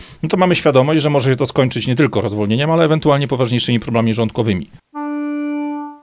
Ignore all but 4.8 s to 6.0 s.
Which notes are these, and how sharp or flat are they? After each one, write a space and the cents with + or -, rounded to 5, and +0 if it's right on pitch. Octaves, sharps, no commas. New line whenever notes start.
D4 +0